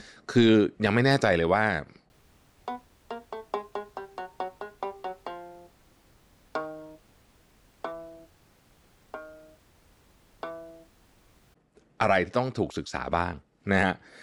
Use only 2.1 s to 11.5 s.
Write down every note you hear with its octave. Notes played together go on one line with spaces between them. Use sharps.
B3
A#3
A3
G#3
G#3
G3
F#3
F#3
G#3
G3
F#3
F3
D#3
E3
D#3
E3